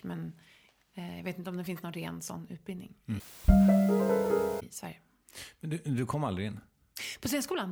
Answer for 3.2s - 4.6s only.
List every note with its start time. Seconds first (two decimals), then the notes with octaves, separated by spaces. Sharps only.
3.48 G3 D#5 F5
3.68 D5 E5
3.88 G#4 A#4
4.00 C5
4.09 A4 B4
4.24 A4
4.30 G#4 A#4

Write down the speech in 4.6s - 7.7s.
i Sverige. Men du, du kom aldrig in? På scenskolan?